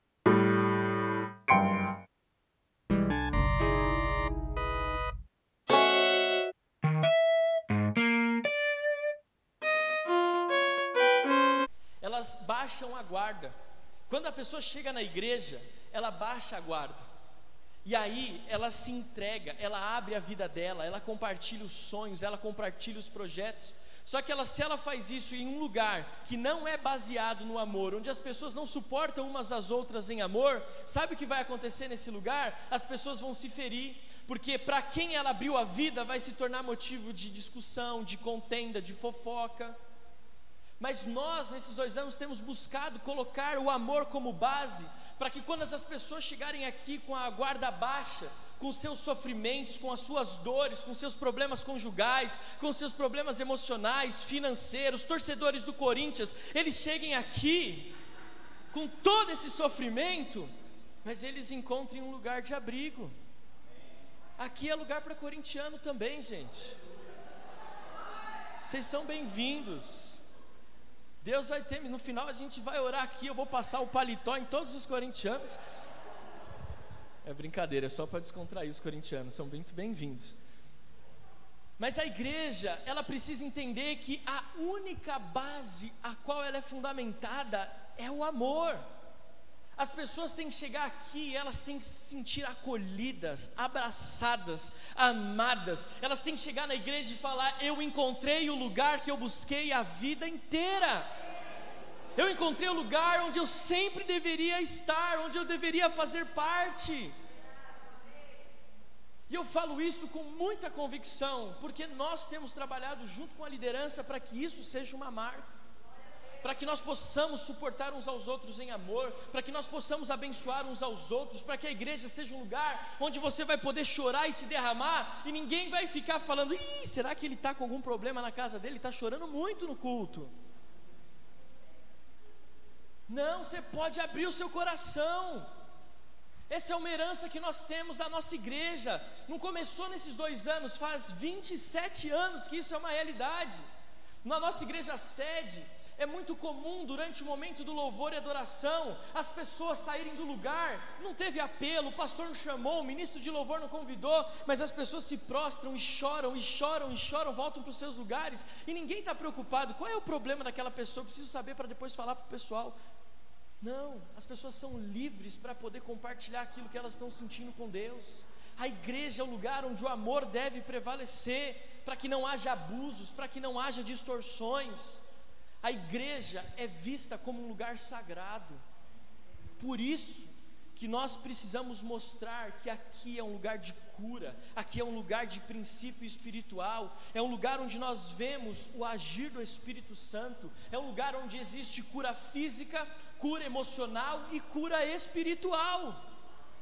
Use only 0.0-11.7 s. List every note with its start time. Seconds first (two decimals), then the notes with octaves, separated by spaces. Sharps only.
0.26 A2 G3
1.48 F#1 G2 G5 C6 C#7 D7
2.90 B1 E3 G3 G#3
3.10 D3 G#5 A5
3.33 F#1 B1 D5 A#5 C6
3.59 D#4 E4 G#4
4.57 B4 D#5
5.70 A3 C#4 F#4 C5 C#5 D#5 E5 F#5
6.84 D#3
7.03 E5
7.70 G#2
7.97 A#3
8.45 D5
9.63 D#5
10.07 F4
10.50 C#5
10.95 B4 G5
11.26 C#4 C5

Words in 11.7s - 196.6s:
elas baixam a guarda. Quando a pessoa chega na igreja, ela baixa a guarda. E aí ela se entrega, ela abre a vida dela, ela compartilha os sonhos, ela compartilha os projetos. Só que ela, se ela faz isso em um lugar que não é baseado no amor, onde as pessoas não suportam umas às outras em amor, sabe o que vai acontecer nesse lugar? As pessoas vão se ferir, porque para quem ela abriu a vida vai se tornar motivo de discussão, de contenda, de fofoca. Mas nós, nesses dois anos, temos buscado colocar o amor como base, para que quando as pessoas chegarem aqui com a guarda baixa, com seus sofrimentos, com as suas dores, com seus problemas conjugais, com seus problemas emocionais, financeiros, torcedores do Corinthians, eles cheguem aqui com todo esse sofrimento, mas eles encontrem um lugar de abrigo. Aqui é lugar para corintiano também, gente. Vocês são bem-vindos. Deus vai ter, no final a gente vai orar aqui, eu vou passar o paletó em todos os corintianos. É brincadeira, é só para descontrair os corintianos, são muito bem-vindos. Mas a igreja, ela precisa entender que a única base a qual ela é fundamentada é o amor. As pessoas têm que chegar aqui, elas têm que se sentir acolhidas, abraçadas, amadas. Elas têm que chegar na igreja e falar: Eu encontrei o lugar que eu busquei a vida inteira. Eu encontrei o lugar onde eu sempre deveria estar, onde eu deveria fazer parte. E eu falo isso com muita convicção, porque nós temos trabalhado junto com a liderança para que isso seja uma marca para que nós possamos suportar uns aos outros em amor, para que nós possamos abençoar uns aos outros, para que a igreja seja um lugar onde você vai poder chorar e se derramar, e ninguém vai ficar falando: Ih, será que ele está com algum problema na casa dele? Ele está chorando muito no culto. Não, você pode abrir o seu coração. Essa é uma herança que nós temos da nossa igreja. Não começou nesses dois anos, faz 27 anos que isso é uma realidade. Na nossa igreja sede, é muito comum durante o momento do louvor e adoração as pessoas saírem do lugar, não teve apelo, o pastor não chamou, o ministro de louvor não convidou, mas as pessoas se prostram e choram e choram e choram, voltam para os seus lugares e ninguém está preocupado. Qual é o problema daquela pessoa? Eu preciso saber para depois falar para o pessoal. Não, as pessoas são livres para poder compartilhar aquilo que elas estão sentindo com Deus. A igreja é o lugar onde o amor deve prevalecer, para que não haja abusos, para que não haja distorções. A igreja é vista como um lugar sagrado. Por isso que nós precisamos mostrar que aqui é um lugar de cura, aqui é um lugar de princípio espiritual, é um lugar onde nós vemos o agir do Espírito Santo, é um lugar onde existe cura física, cura emocional e cura espiritual.